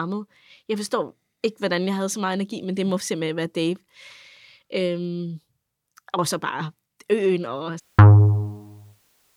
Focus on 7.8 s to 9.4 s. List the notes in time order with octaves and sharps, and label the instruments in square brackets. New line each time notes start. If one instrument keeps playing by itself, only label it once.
[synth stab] G#2